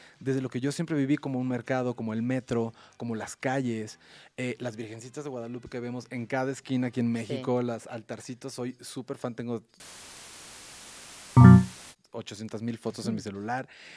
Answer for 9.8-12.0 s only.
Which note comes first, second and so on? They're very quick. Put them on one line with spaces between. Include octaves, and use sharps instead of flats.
B2 F#2 F#3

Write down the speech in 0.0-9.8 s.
desde lo que yo siempre viví como un mercado, como el metro, como las calles, eh, las virgencitas de Guadalupe que vemos en cada esquina aquí en México, las altarcitos, soy súper fan, tengo